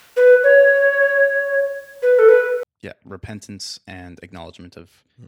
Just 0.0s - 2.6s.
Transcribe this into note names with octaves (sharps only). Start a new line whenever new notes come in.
B4
C#5
B4
A4
B4